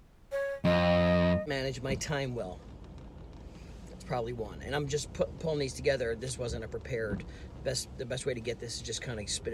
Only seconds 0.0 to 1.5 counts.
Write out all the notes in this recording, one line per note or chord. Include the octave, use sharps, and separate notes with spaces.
C#5
F2 D#5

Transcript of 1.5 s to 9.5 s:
manage my time well. That's probably one, and I'm just pulling these together. This wasn't a prepared. Best the best way to get this is just kind of spit